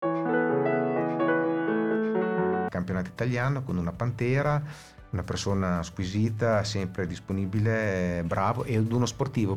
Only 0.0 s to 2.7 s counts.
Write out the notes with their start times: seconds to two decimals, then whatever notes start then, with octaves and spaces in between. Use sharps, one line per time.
0.02 E3 C#5
0.25 B3 A4
0.33 B4
0.49 C#3
0.65 E5
0.72 B3
0.96 E3 D#5
1.19 E3 C#5
1.28 B4
1.43 E3
1.68 A3
1.91 A3
2.15 F#3
2.21 F#4
2.38 F#2
2.53 F#4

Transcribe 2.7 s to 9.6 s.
campionato italiano con una Pantera una persona squisita, sempre disponibile, bravo e uno sportivo